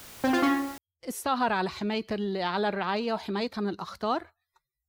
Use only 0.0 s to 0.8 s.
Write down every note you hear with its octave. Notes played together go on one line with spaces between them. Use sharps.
C4
F4
C#4